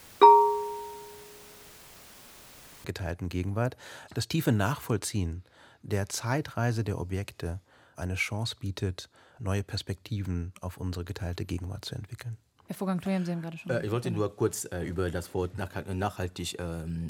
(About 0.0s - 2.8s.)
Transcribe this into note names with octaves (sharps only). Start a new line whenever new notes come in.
G#4 A#5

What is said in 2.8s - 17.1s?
geteilten Gegenwart. Das tiefe Nachvollziehen der Zeitreise der Objekte eine Chance bietet, neue Perspektiven auf unsere geteilte Gegenwart zu entwickeln. Herr Vorgang, Sie haben gerade schon. Äh, ich wollte nur kurz äh, über das Wort nach, nachhaltig äh,